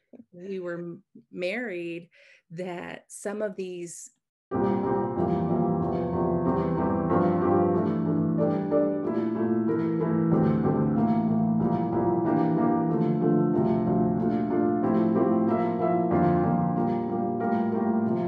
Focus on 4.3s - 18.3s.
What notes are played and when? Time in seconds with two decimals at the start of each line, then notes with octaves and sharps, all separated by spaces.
4.51 C2 A#2 G3 C4 G4
4.83 C2 A#2 G3 C4 G4
5.16 F2 E3 G3 A#3
5.48 F2 E3 G3 A#3
5.80 E2 C3 F3
6.12 E2 C3 F3
6.45 E2 E3 G3 C4 G4
6.77 E2 E3 G3 C4 G4
7.09 G2 F3 C4 G4
7.42 G2 F3 C4 G4
7.74 E3 A3 D4
8.06 E3 A3 D4
8.38 G3 D4 A4 D5
8.70 G3 D4 A4 D5
9.03 A#2 A3 E4
9.35 A#2 A3 E4
9.67 E3 A3 E4 A#4
9.99 E3 A3 E4 A#4
10.31 D2 D3 A3 C4 G4
10.63 D2 D3 A3 C4 G4
10.96 A2 E3 A#3
11.27 A2 E3 A#3
11.60 C2 A#2 F3 A#3 E4
11.92 C2 A#2 F3 A#3 E4
12.25 E3 A#3 D4 G4
12.56 E3 A#3 D4 G4
12.89 D3 F3 A3
13.21 D3 F3 A3
13.54 D2 C3 F3
13.86 D2 C3 F3
14.18 A#2 A3 D4 F4
14.50 A#2 A3 D4 F4
14.82 A2 F3 C4 E4 G4
15.15 A2 F3 C4 E4 G4
15.47 F3 A#3 E4 A#4 E5
15.79 F3 A#3 E4 A#4 E5
16.11 F2 D3 F3 A#3 F4
16.43 F2 D3 F3 A#3 F4
16.76 A#2 G3 A#3
17.07 A#2 G3 A#3
17.40 A2 G3 A#3 F4 A#4
17.72 A2 G3 A#3 F4 A#4
18.06 C3 F3